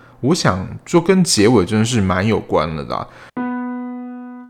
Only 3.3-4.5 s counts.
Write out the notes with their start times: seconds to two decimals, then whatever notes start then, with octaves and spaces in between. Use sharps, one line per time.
3.37 B3